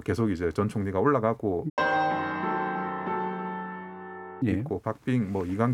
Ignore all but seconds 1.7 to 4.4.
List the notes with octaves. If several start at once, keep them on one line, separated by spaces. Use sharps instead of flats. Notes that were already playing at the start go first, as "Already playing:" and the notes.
D#3 C5
F#2
F#3 A4
F#2
F#3 A4